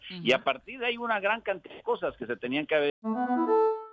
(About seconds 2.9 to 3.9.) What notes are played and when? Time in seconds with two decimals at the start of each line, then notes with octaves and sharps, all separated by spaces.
3.04 A3
3.15 B3
3.26 B3
3.36 E4
3.47 A4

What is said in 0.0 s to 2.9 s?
Y a partir de ahí una gran cantidad de cosas que se tenían que haber